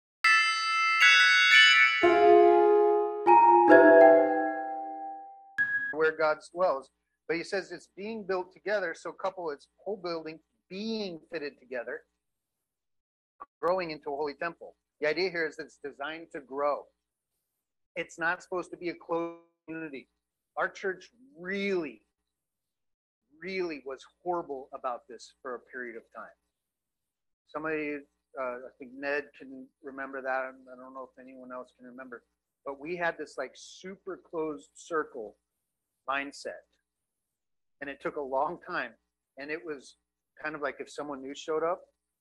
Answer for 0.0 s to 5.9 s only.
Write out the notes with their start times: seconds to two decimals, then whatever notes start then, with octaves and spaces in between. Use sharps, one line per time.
0.24 E6 A6 B6 C7 E7
1.01 F#6 G#6 B6 C#7 E7 F7
1.20 B6
1.51 A6 C#7 D7 F#7
2.03 F4 G#4
3.26 F4 G#5 A#5
3.68 D#4 G4 B4 C5 E5 G#6
4.01 G5
5.58 G#6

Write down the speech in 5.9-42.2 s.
where God dwells. But he says it's being built together. So couple its whole building being fitted together, growing into a holy temple. The idea here is that it's designed to grow. It's not supposed to be a closed community. Our church really, really was horrible about this for a period of time. Somebody, uh, I think Ned can remember that. I don't know if anyone else can remember. But we had this like super closed circle mindset. And it took a long time. And it was kind of like if someone new showed up,